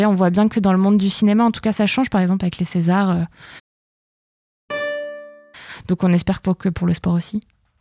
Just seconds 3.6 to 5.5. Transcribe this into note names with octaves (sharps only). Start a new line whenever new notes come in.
D5